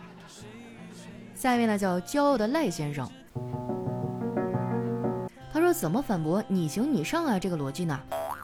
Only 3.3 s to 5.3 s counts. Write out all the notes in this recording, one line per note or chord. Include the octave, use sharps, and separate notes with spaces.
B2
B2
F#3
B2
B2
A#3
F#3
B2
A#3
A#3
F#3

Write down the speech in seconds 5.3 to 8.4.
他说怎么反驳你行你上啊这个逻辑呢？